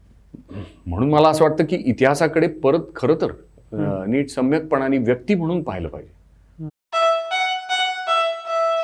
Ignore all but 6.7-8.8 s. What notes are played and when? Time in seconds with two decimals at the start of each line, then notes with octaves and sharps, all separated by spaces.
6.93 E5
7.31 F#5
7.70 F#5
8.07 E5
8.46 E5